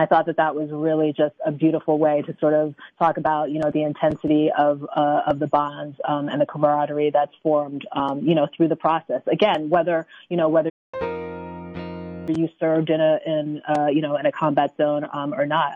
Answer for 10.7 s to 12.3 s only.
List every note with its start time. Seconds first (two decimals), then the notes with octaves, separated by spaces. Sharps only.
10.93 C5
11.01 F2 F3 D#4 A#4
11.75 F2 F3 D#4